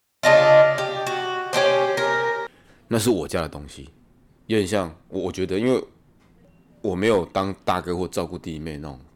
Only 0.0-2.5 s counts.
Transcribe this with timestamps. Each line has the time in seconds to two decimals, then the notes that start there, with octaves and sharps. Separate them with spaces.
0.23 C#3 D4 D#4 F4
0.78 G4
1.07 F#4
1.53 C#4 D4 G4 C5
1.97 A#4